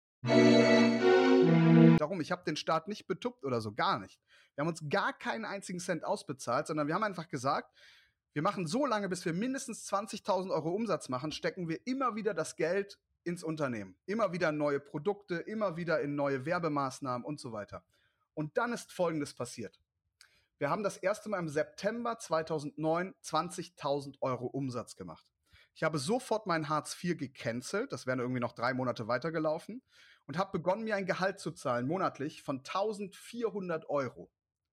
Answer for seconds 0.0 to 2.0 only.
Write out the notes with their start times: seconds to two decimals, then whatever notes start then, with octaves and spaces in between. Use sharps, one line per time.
0.22 B2 A#3 D4 E5 B6 C#7
0.97 C4 F#4 A#4 F#5
1.41 E3 A#3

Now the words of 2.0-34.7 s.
Darum, ich habe den Staat nicht betuppt oder so, gar nicht. Wir haben uns gar keinen einzigen Cent ausbezahlt, sondern wir haben einfach gesagt, wir machen so lange, bis wir mindestens 20.000 Euro Umsatz machen, stecken wir immer wieder das Geld ins Unternehmen. Immer wieder neue Produkte, immer wieder in neue Werbemaßnahmen und so weiter. Und dann ist Folgendes passiert. Wir haben das erste Mal im September 2009 20.000 Euro Umsatz gemacht. Ich habe sofort mein Hartz IV gecancelt, das wären irgendwie noch drei Monate weitergelaufen, und habe begonnen, mir ein Gehalt zu zahlen, monatlich von 1400 Euro.